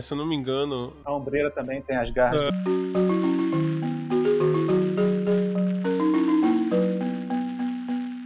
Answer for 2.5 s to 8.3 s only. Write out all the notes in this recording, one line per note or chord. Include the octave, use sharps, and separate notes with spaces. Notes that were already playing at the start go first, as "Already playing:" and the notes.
Already playing: F#3
C#4 F#4
F#3 F#4
E4
C#4 E4
E4
D#3 E4
B3
B3 F#4
G#4
D#3 F#4
E4
F#3 F#4
F#3 G#4
F#3 G#4
F#3
C#4 A#4
D#4
C#4 E4
D#4
A#3 E4
F#3 B4
B3
B3
B3
B3